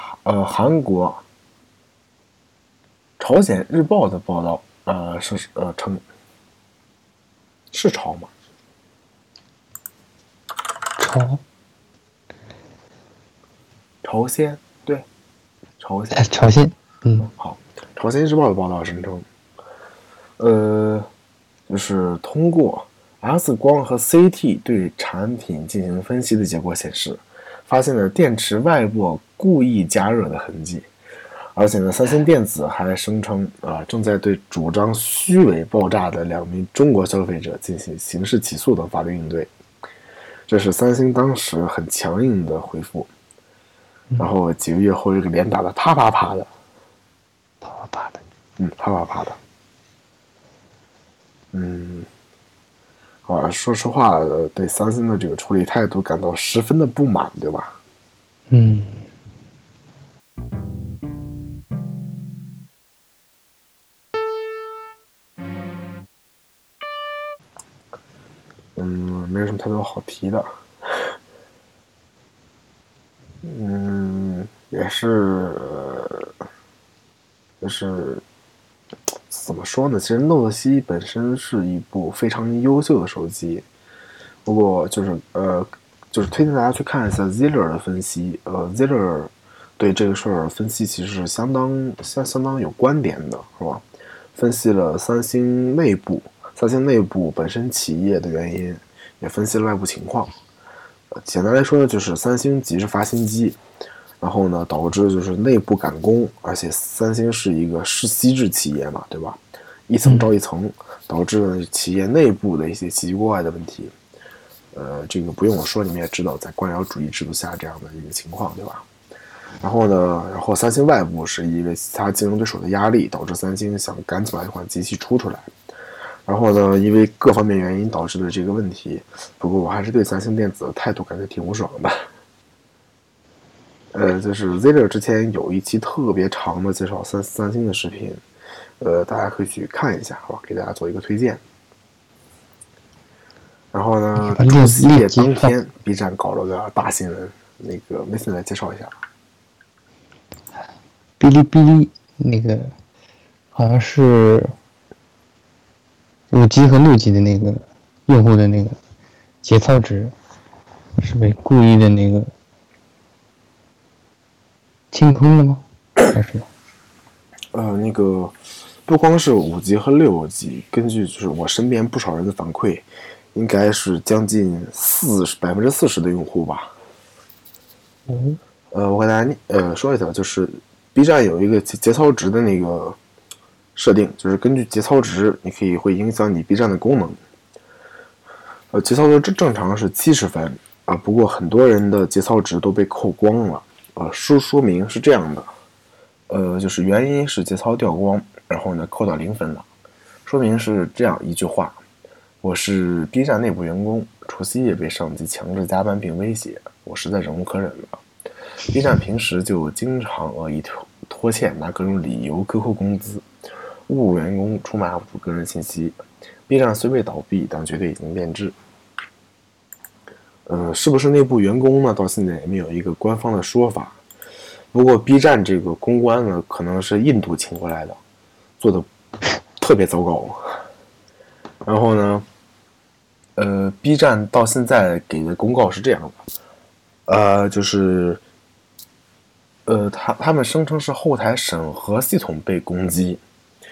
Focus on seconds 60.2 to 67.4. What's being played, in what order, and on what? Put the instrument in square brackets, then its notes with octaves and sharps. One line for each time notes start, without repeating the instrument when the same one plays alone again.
[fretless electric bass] A#1
E2 G#2 B2 G3
E1 A#1 D3 D4
C3 D#3 F3 G3
[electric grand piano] A4
[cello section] G2 F#3 C#4 [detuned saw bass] F3
[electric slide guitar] D5